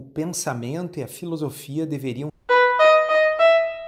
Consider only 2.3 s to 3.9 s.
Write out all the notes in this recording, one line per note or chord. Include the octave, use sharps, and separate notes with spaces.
B4
D#5
D#5
E5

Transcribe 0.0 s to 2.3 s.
pensamento e a filosofia deveriam